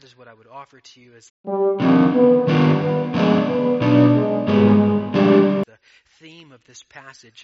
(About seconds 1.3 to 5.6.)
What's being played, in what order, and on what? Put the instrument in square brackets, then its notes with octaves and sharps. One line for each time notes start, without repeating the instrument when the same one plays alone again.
[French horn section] G3
[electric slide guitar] D3 F3 C4 [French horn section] D#3
[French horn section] B3
[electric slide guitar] D#3 G3 D4 F4 [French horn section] B3
[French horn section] B3
[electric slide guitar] D3 F3 B3 D4 [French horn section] G#3
[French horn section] B3
[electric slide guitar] B2 B3 D#4 [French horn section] D4
[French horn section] G#3
[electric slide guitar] G#2 G3 B3 [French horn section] G#3
[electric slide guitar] D3 F3 G#3 D4 [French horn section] G3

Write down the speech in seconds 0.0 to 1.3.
is what I would offer to you as